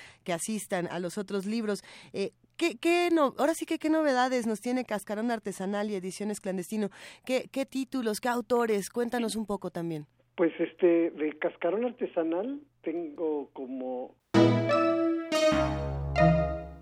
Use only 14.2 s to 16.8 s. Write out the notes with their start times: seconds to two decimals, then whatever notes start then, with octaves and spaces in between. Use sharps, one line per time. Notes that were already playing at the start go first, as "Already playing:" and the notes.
14.34 A#2 G#3 B3 E4
14.69 D5 E5 E6
15.32 D#4 D#5
15.52 C#2
16.16 E3 D#5 F5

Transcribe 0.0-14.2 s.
que asistan a los otros libros. Eh, ¿qué, qué ahora sí que qué novedades nos tiene Cascarón Artesanal y Ediciones Clandestino. ¿Qué, qué títulos, qué autores? Cuéntanos un poco también. Pues este de cascarón artesanal tengo como